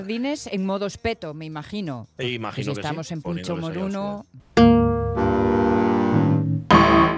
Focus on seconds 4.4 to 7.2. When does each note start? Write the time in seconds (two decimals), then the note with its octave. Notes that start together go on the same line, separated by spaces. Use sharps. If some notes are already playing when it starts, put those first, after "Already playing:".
4.57 D2 G#2 A#3
5.16 G2 A#2
6.12 A2 D#3 C#4
6.71 A1 D2 A2 G3 C#6 D#6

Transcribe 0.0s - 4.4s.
sardines en modo espeto, me imagino. Eh, imagino Pues que sí, estamos en Puncho Moruno.